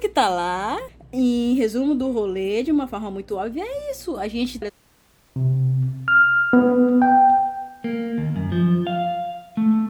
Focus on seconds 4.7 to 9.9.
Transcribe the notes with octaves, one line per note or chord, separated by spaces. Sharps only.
C3
F6
B3
G5
A#3
D#2
F#2
F3
F5
A3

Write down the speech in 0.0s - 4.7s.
que tá lá. Em resumo do rolê, de uma forma muito óbvia, é isso. A gente, é